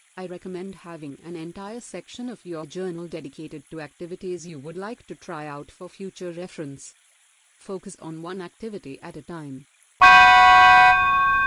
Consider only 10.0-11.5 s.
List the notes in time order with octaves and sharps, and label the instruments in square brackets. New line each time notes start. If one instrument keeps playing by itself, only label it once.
[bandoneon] F#5 B5 [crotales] C#6 G6 D#7